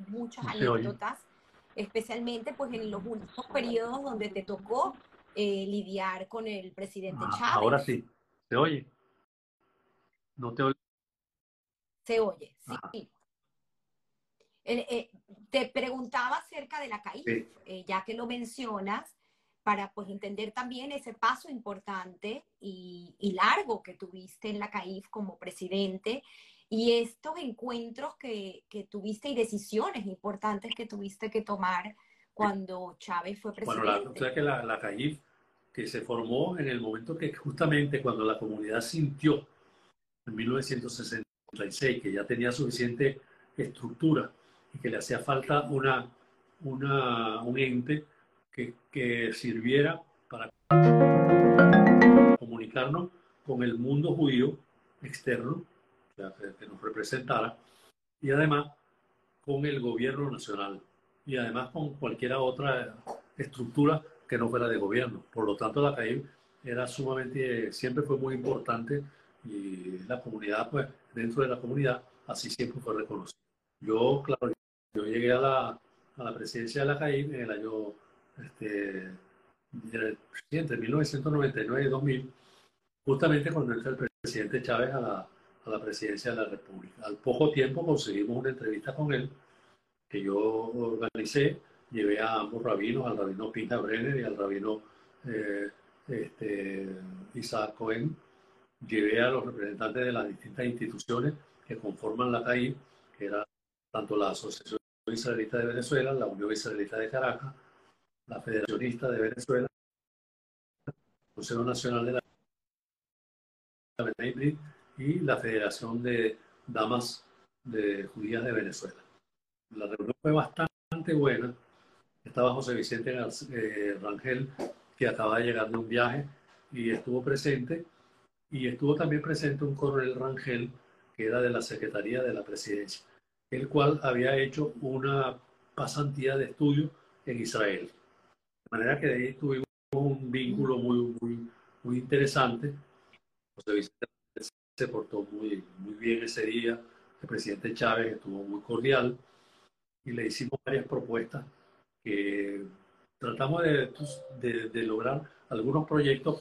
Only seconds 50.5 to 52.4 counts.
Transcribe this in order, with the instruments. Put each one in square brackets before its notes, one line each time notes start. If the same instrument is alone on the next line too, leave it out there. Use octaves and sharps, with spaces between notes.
[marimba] D#3 [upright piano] F4
[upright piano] A#3
C#4
F3
F4
A#3
[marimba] F3 [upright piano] C#4
[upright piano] F3 [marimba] G#3
[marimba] B3 [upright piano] F4
[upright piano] A#3 [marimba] B3
[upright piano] C#4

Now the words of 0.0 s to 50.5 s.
muchas anécdotas, especialmente pues en los últimos periodos donde te tocó eh, lidiar con el presidente ah, Chávez. Ahora sí, ¿se oye? No te oye. Se oye, sí. Ah. Eh, te preguntaba acerca de la CAIF, ya que lo mencionas, para pues entender también ese paso importante y, largo que tuviste en la CAIF como presidente y estos encuentros que, tuviste y decisiones importantes que tuviste que tomar cuando Chávez fue presidente. Bueno, la, o sea que la, la CAIF que se formó en el momento que justamente cuando la comunidad sintió en 1966 que ya tenía suficiente estructura y que le hacía falta una, una, un ente que, sirviera para